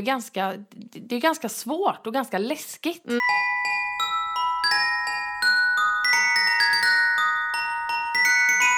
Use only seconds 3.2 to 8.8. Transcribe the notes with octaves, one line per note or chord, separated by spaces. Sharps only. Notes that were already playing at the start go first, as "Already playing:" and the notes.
Already playing: B5 B6
G#5
G#5
E6
B5
G#6
G#5 A#6
G#5
F#6
D#6
B6
A#5 C#7
A#6
A#5
G#6
G#6
F#6 A#6
D#6
A#5
A#5
B6
F#6 C#7
C#7
B5 D#7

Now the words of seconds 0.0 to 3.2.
ganska, det är ganska svårt och ganska läskigt